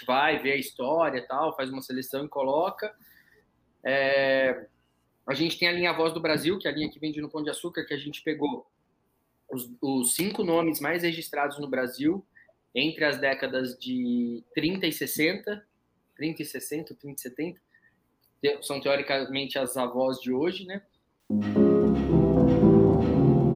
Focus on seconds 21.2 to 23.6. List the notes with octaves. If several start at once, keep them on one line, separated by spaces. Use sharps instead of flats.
G#2
F3 G#3 C#4
C#2
C3 E3
A1
A2 E3 G3
D#2
C#3 F3